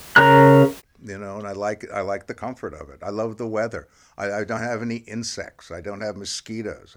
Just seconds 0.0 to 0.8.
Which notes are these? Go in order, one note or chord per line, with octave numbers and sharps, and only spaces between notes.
C#3 A#4 A#5 F#6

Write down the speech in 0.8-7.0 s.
you know, and I like I like the comfort of it. I love the weather. I, I don't have any insects. I don't have mosquitoes.